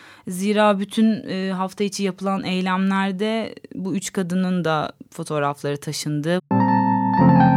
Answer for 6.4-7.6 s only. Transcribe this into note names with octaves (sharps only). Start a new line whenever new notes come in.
A#2 G3 C4 A5
A#5
A5
A5
F#2 C#3 F3 A3 C4 A#5
A5
G#5
G5